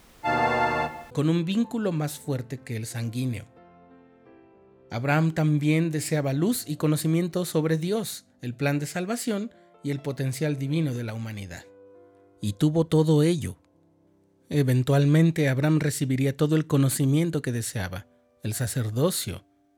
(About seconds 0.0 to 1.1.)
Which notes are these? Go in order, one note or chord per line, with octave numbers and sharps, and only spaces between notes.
D#2 B2 D#3 F5 A5